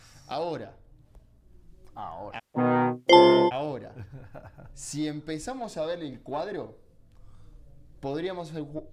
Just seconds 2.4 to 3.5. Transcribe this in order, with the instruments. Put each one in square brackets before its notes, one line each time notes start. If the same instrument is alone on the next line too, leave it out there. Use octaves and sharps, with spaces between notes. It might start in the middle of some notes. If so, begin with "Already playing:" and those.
[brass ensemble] B2 D#3
[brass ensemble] C#2 C3 [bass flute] F4 [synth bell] C5 A5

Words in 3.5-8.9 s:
ahora, si empezamos a ver el cuadro, podríamos,